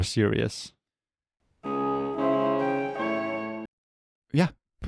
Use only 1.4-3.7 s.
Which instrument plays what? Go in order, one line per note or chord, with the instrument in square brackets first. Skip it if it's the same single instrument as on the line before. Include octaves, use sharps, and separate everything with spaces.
[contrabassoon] C#2 [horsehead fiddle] G#4
[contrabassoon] C#3 [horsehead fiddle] E4 C5
[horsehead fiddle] G5
[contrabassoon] A2 [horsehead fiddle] A3 C#5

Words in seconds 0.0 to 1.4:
serious.